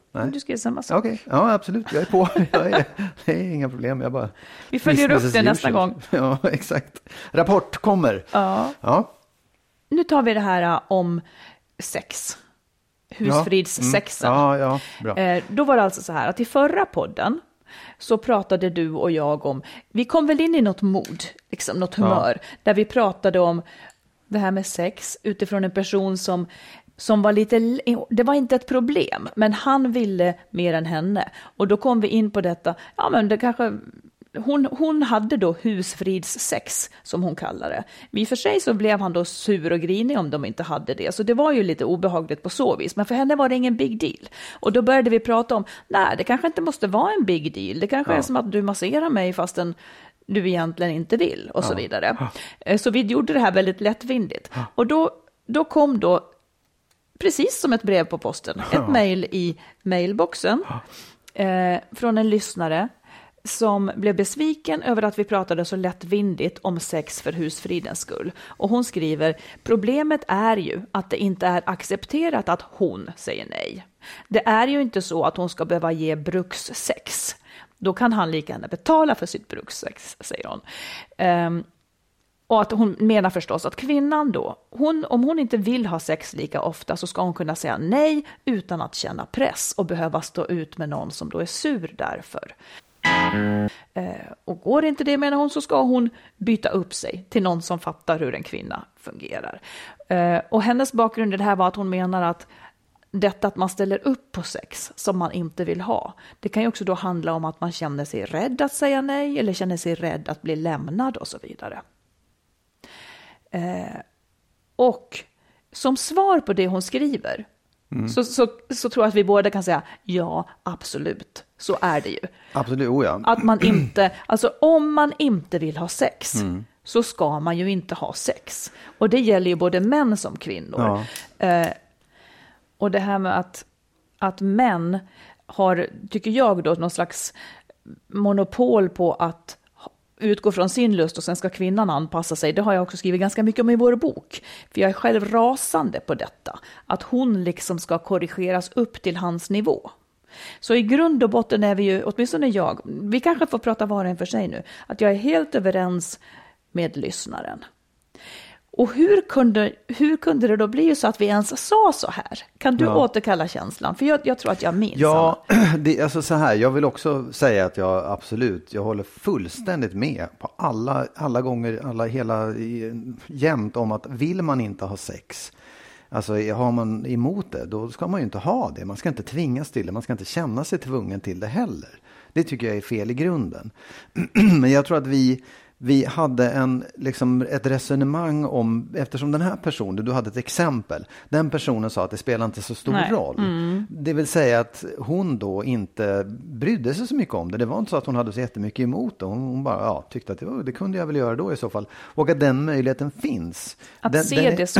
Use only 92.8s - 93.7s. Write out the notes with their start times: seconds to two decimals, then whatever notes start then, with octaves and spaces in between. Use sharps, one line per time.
93.05 F2 F3 D#4 G#5 B5
93.33 G#2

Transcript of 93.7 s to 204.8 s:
Eh, och går inte det menar hon så ska hon byta upp sig till någon som fattar hur en kvinna fungerar. Eh, och hennes bakgrund i det här var att hon menar att detta att man ställer upp på sex som man inte vill ha, det kan ju också då handla om att man känner sig rädd att säga nej eller känner sig rädd att bli lämnad och så vidare. Eh, och som svar på det hon skriver så, så, så tror jag att vi båda kan säga ja, absolut, så är det ju. absolut, oh ja. Att man inte, alltså om man inte vill ha sex så ska man ju inte ha sex. Och det gäller ju både män som kvinnor. Eh, och det här med att, att män har, tycker jag då, någon slags monopol på att utgå från sin lust och sen ska kvinnan anpassa sig. Det har jag också skrivit ganska mycket om i vår bok. För jag är själv rasande på detta. Att hon liksom ska korrigeras upp till hans nivå. Så i grund och botten är vi ju, åtminstone jag, vi kanske får prata var och en för sig nu, att jag är helt överens med lyssnaren. Och hur kunde, hur kunde det då bli så att vi ens sa så här? Kan du Ja. återkalla känslan? För jag, jag tror att jag minns. Ja, det, alltså så här, jag vill också säga att jag absolut, jag håller fullständigt med på alla, alla gånger, alla hela, jämt om att vill man inte ha sex, alltså har man emot det, då ska man ju inte ha det. Man ska inte tvingas till det, man ska inte känna sig tvungen till det heller. Det tycker jag är fel i grunden. Men jag tror att vi, vi hade en, liksom ett resonemang om, eftersom den här personen, du hade ett exempel, den personen sa att det spelar inte så stor Nej. roll. Det vill säga att hon då inte brydde sig så mycket om det. Det var inte så att hon hade så jättemycket emot det. Hon, hon bara ja, tyckte att det, var, det kunde jag väl göra då i så fall. Och att den möjligheten finns. Att den, se den är, det så.